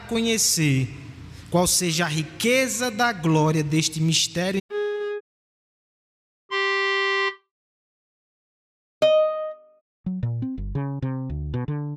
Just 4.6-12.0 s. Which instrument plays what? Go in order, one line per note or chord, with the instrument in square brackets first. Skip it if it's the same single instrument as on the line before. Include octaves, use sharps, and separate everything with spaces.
[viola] G#4
[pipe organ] G4 C6
[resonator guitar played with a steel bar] D#5
[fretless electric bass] F#3
A#2
C4
G1
C#3
C3
D2
B2
D3